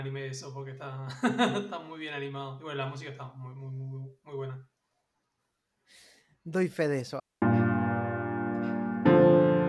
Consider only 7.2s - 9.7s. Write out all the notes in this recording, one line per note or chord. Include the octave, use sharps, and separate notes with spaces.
G2 A#2
D3 F3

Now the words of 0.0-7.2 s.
anime de eso porque está, está muy bien animado. Y bueno, la música está muy, muy, muy, muy buena. Doy fe de eso.